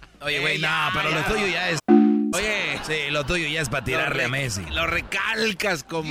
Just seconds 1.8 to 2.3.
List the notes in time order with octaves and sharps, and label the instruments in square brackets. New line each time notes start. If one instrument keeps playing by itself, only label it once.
[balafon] A3 D4 F4